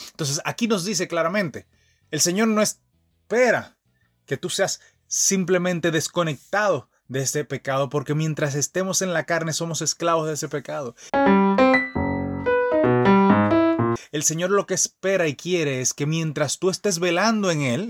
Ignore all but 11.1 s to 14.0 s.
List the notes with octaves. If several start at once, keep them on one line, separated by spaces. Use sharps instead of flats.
C#4
G3
C4
B6
F#1
B4
D#4
B2
G3
G#2
E4
A#2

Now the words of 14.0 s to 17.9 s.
El Señor lo que espera y quiere es que mientras tú estés velando en Él,